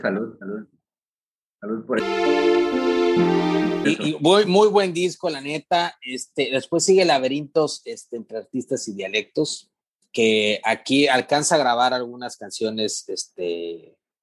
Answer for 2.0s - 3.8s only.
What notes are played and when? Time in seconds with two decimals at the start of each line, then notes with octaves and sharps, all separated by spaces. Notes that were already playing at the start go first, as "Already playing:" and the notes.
Already playing: G3 F4 A4
2.25 D4
2.71 C4 F4 A4
3.16 F3 D#4 G4
3.63 F3